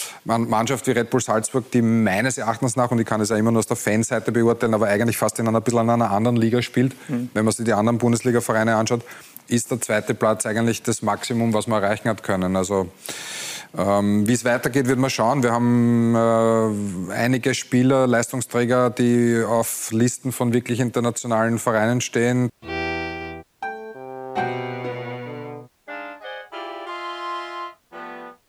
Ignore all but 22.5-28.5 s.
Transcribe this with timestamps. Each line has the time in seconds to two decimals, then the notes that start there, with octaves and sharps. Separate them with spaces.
22.65 E2 G4
23.62 A3 G5
23.95 C3
24.35 B2 F#4 F#5 G5
24.84 A#2 B3
25.26 D3
25.87 G#3 D4 D#4 F5 A5 C6
26.21 G#4 C5 D5 D#5 F#5 G#5
26.51 E4 F4 G4 G#4 D5
26.87 F4 D#5 E5 G#5 C6
27.92 F3 G3 A3 B3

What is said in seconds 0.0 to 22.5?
Mannschaft wie Red Bull Salzburg, die meines Erachtens nach, und ich kann es ja immer nur aus der Fanseite beurteilen, aber eigentlich fast in einer bisschen in einer anderen Liga spielt, mhm. wenn man sich die anderen Bundesliga-Vereine anschaut, ist der zweite Platz eigentlich das Maximum, was man erreichen hat können. Also ähm, Wie es weitergeht, wird man schauen. Wir haben äh, einige Spieler, Leistungsträger, die auf Listen von wirklich internationalen Vereinen stehen.